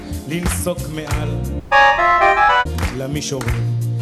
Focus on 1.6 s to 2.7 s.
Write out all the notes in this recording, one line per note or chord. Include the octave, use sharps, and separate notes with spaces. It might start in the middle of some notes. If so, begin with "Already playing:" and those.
C#5 D5 G#5 A#5 D6 D#6
F4 E5
F4 G4 D#5 G5
G#5 D6 E6
B4 D5 F#5 B5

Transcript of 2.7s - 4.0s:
למישורים